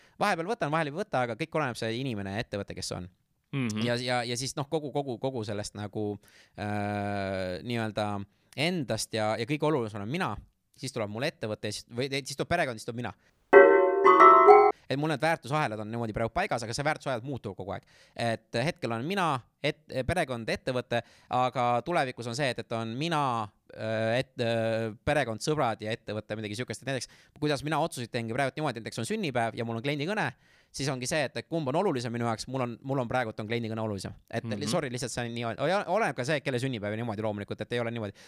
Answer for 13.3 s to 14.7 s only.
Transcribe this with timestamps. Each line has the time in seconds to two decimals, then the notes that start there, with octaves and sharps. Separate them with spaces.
13.53 E4 F#4 G4 A#4 C#5 F5
14.04 E4 F#4 C6 C#6 D#6
14.20 F4 F#4 E5 C6 D6 E6
14.46 G#4 F#5 G5